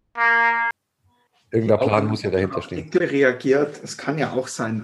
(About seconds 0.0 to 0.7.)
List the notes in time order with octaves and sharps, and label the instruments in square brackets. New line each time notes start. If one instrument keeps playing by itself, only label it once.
[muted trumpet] A#3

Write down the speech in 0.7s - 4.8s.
Irgendein Plan muss ja dahinter stehen. Eckel reagiert, es kann ja auch sein.